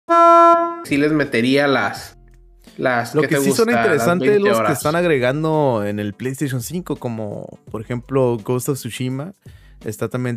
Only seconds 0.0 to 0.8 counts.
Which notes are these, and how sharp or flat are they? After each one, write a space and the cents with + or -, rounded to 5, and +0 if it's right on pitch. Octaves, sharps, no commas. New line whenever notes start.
E4 +45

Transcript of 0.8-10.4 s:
sí les metería las... las Lo ¿qué que te sí son gusta? Las interesantes 20 los que están agregando en el PlayStation 5, como por ejemplo Ghost of Tsushima. Está también